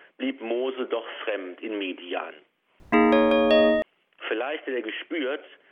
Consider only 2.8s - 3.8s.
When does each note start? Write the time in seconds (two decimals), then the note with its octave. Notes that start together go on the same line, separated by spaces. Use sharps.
2.92 A#3 D#4 G#4
3.12 C#5
3.31 C#5
3.51 D#5